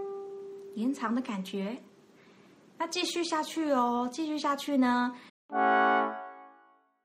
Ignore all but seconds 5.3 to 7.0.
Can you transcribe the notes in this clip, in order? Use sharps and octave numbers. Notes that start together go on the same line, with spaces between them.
A3 C#4 E4 G4 F#5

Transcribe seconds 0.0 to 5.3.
延长的感觉，那继续下去哦，继续下去呢，